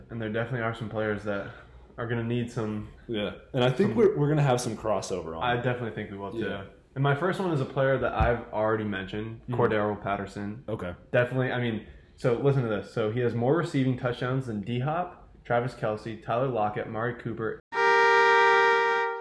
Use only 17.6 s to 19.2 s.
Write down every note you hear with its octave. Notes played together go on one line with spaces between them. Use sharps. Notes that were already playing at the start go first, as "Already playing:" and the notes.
G4 A#4